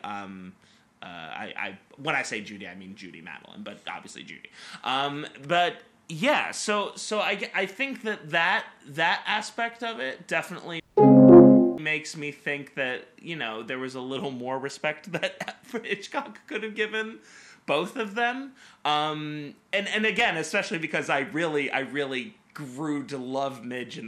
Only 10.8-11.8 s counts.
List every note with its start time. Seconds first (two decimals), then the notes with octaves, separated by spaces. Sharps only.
10.98 C#3 G#3 C4 G#4
11.29 F4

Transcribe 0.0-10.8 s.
Um, Uh, I, I when I say Judy, I mean Judy Madeline, but obviously Judy. Um, but yeah, so so I, I think that, that that aspect of it definitely